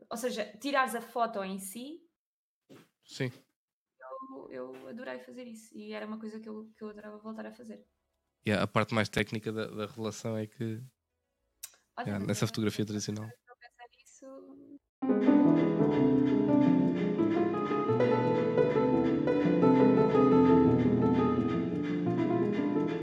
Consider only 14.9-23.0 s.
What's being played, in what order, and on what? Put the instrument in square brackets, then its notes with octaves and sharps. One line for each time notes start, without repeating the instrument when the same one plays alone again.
[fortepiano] C4
[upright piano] G#3 [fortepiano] B3
[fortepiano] B3 [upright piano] D4
[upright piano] E3
G#3
[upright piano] D2 [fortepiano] A3
[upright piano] C3
D3
G#3
[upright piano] C3 [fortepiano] D4
[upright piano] F3
F3
G#3
[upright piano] A2 [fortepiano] E4
[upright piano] G#3 [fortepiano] F4
[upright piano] D3 [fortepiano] G#4
[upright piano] A3 [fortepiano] G#4
[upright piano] B2 [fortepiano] A4
[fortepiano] B4
[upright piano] A3
[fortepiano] A4
[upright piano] E3
A3
[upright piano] D2 [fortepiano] B4
[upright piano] C3 [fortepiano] A4
[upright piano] E2
D3
[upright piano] D3 [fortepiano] B4
[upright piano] F3
[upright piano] C3 [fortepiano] A4
[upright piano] G#3 [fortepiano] B4
[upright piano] D2 [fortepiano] A4
[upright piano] C3 [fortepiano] G#4
[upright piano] F2 [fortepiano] A4
[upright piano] E3 [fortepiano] A4
[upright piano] B2
G#3
[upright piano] F2 [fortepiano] A4
[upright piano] C3 [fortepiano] G#4
[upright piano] A2
F3
D3
F3
[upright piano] B2 [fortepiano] F4
[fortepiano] E4
[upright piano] G#3
[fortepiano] F4
[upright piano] G#3
D4
[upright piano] E3 [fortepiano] A4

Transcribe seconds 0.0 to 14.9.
Ou seja, tirares a foto em si, Sim. eu, eu adorei fazer isso. E era uma coisa que eu, que eu adorava voltar a fazer. E a parte mais técnica da, da revelação é que Olha, yeah, mas nessa fotografia tradicional.